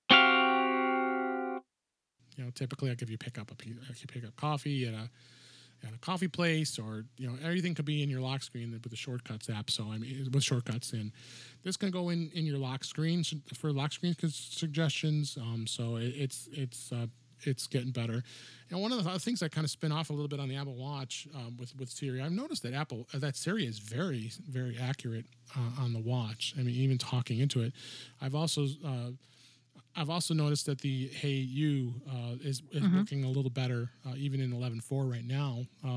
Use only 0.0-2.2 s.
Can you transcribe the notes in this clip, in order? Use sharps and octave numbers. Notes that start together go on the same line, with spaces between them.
C4 F#4 G4 F5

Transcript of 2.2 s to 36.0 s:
You know, typically, like give you pick up a you pick up coffee at a at a coffee place or you know everything could be in your lock screen with the shortcuts app so i mean with shortcuts and this can go in in your lock screen for lock screen suggestions um, so it, it's it's uh, it's getting better and one of the things that kind of spin off a little bit on the apple watch um, with with siri i've noticed that apple uh, that siri is very very accurate uh, on the watch i mean even talking into it i've also uh, I've also noticed that the Hey You uh, is, is working a little better, uh, even in 11.4 right now,